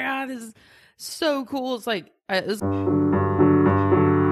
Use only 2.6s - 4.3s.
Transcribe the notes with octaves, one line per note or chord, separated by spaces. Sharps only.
G2
D3 F#3
G2
D3 F#3
G2
D3 F#3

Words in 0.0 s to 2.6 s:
god, this is so cool. It's like I, it was